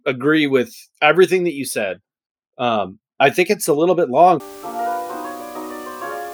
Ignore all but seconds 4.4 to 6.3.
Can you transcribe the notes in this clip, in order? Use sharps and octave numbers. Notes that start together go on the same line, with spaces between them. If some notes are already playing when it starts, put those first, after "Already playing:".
Already playing: D4 G4
F3 A#3 D4 A4
A#4
B4
F#3 B3 D#4 C5
C#5
D5
F#3 B3 D#4 D#5
D5
C5
G#3 C#4 F4 C#5
D5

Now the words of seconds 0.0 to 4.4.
agree with everything that you said. Um, I think it's a little bit long,